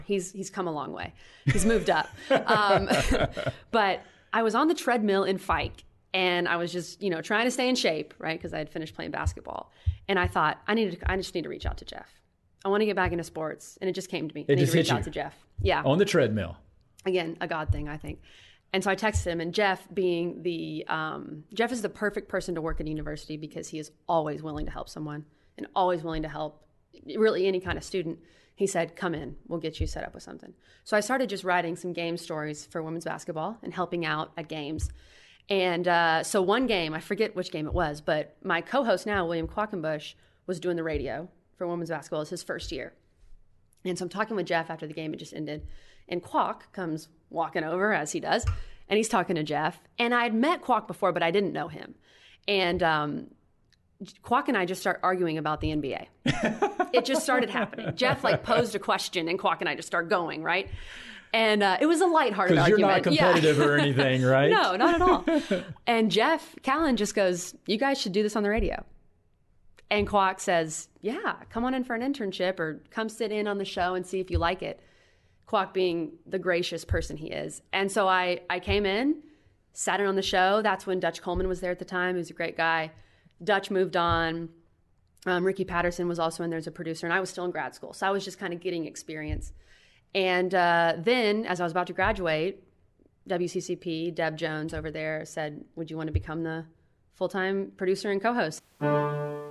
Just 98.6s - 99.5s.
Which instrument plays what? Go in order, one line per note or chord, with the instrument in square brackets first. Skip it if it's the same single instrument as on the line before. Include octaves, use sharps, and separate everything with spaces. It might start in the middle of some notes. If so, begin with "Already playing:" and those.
[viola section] D3 D4